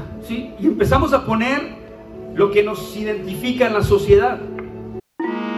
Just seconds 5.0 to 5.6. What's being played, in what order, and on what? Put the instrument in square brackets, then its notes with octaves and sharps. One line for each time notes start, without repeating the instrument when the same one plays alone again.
[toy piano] E4
[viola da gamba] G#3 A#3 [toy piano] F4